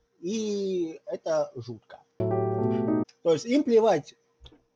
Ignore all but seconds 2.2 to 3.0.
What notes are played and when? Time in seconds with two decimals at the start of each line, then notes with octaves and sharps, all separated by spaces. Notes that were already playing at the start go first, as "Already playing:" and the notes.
Already playing: A2 F#3 A3 E4
2.31 G4
2.58 B2 A3
2.88 D#4